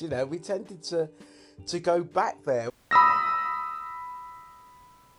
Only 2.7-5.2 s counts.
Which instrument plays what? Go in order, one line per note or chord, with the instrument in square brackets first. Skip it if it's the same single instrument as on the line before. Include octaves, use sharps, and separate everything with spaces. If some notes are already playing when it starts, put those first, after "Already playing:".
[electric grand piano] B5 D#6 E6 A#6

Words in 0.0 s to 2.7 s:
You know, we tended to to go back there.